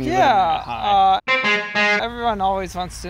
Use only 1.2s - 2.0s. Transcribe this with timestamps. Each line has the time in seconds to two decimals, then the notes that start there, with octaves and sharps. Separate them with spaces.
1.29 C4
1.45 G#3
1.76 G#3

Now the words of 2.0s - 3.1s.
uh, everyone always wants to